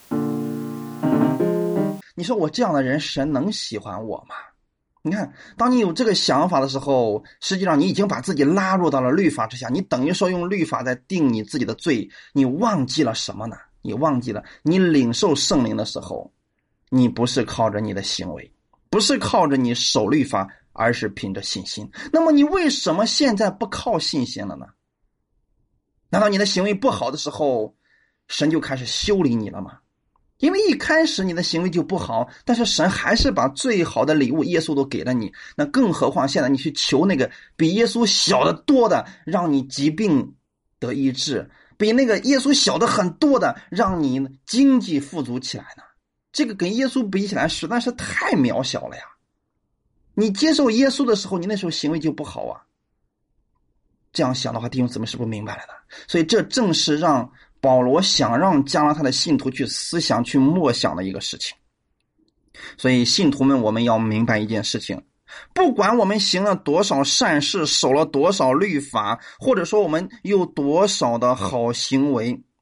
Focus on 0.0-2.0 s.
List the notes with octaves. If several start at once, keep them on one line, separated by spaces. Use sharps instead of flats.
A#2 D3
C3 D#3
A#2 D3
C3 D#3
F3 G#3
D#3 G3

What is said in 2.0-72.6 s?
你说我这样的人，神能喜欢我吗？你看，当你有这个想法的时候，实际上你已经把自己拉入到了律法之下，你等于说用律法在定你自己的罪，你忘记了什么呢？你忘记了，你领受圣灵的时候，你不是靠着你的行为，不是靠着你守律法。而是凭着信心。那么你为什么现在不靠信心了呢？难道你的行为不好的时候，神就开始修理你了吗？因为一开始你的行为就不好，但是神还是把最好的礼物耶稣都给了你。那更何况现在你去求那个比耶稣小的多的，让你疾病得医治；比那个耶稣小的很多的，让你经济富足起来呢？这个跟耶稣比起来实在是太渺小了呀！你接受耶稣的时候，你那时候行为就不好啊。这样想的话，弟兄姊妹是不明白了呢？所以这正是让保罗想让加拉他的信徒去思想、去默想的一个事情。所以信徒们，我们要明白一件事情：不管我们行了多少善事，守了多少律法，或者说我们有多少的好行为，